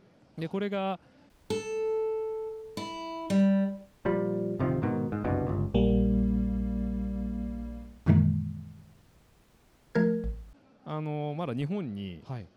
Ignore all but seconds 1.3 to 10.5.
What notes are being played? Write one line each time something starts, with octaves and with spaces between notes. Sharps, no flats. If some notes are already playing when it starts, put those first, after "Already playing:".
A4
E4
G3
A#2 F3 G3
D1 C3 D#3 F3
G#2 B2 D#3
G#2
F#1 C2 G2 B2
G1 C#2
A#1 G3 A#3
F#2 A#2 D#3 E3 G#3 A#3
F3 A3 A#4 G#6
A1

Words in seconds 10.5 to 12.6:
あのまだ日本にはい。